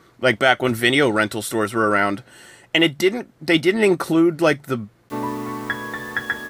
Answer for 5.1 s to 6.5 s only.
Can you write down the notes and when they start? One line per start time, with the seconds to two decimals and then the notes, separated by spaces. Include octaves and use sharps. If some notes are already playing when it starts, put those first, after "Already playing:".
Already playing: B2 A3 D4 A5
5.23 B5
5.46 C#6
5.70 G#6
5.94 A6
6.17 G#6
6.30 G#6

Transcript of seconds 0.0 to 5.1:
like back when video rental stores were around, and it didn't. They didn't include like the